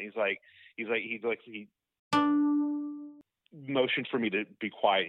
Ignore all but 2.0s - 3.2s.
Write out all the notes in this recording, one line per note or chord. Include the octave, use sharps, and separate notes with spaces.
D4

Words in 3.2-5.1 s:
motioned for me to be quiet.